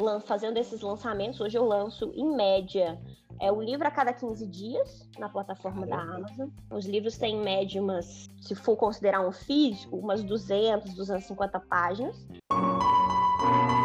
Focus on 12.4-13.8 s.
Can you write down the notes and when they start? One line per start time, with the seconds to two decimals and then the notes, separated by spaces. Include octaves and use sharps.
12.50 A#2 F#3 C#4 C#6
12.81 B5
13.10 B5
13.39 B2 A#3 C#4 B5
13.69 B5